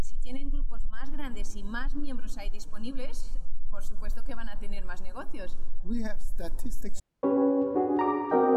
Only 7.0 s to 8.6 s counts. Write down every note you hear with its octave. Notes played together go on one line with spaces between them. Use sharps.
C#4 G4 B4 C#5
D4 F#4 G#4
A#5 D6
C4 F#4 A#4 D#5 G5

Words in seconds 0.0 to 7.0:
si tienen grupos más grandes y más miembros hay disponibles, por supuesto que van a tener más negocios. We have statistics